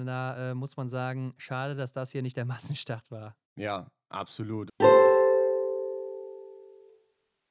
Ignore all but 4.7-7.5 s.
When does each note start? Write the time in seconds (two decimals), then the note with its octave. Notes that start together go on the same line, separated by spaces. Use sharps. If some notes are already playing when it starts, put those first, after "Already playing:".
4.80 G4 A4 C5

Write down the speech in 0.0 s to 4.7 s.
Da äh, muss man sagen, schade, dass das hier nicht der Massenstart war. Ja, absolut.